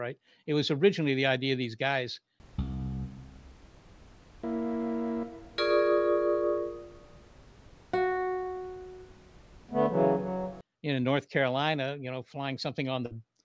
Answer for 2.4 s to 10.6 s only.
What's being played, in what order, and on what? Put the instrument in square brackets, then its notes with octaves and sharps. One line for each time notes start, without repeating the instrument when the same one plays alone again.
[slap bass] C2
[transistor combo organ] A#3 E4
[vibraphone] F4 G#4 A#4 D5 C#6 D#6
[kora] F#4
[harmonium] D3 A3 B3
C#3 E3 F#3
F#3